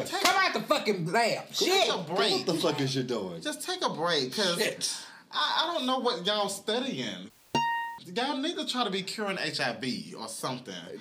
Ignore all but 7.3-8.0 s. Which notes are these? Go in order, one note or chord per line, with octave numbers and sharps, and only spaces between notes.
A#5